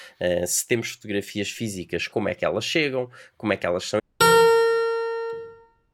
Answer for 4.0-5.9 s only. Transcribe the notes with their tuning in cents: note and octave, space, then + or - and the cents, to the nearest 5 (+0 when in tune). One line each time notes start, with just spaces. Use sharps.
A#4 -30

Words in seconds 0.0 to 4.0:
uh, se temos fotografias físicas, como é que elas chegam, como é que elas são